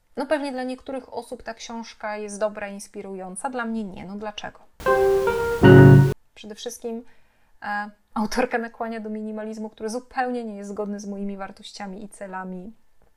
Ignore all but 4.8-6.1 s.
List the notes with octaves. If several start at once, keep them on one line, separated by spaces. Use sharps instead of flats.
G4 C5
A#4
B1 A2 C#3 F#3 A#5 F#6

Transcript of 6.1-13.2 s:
Przede wszystkim e, autorka nakłania do minimalizmu, który zupełnie nie jest zgodny z moimi wartościami i celami.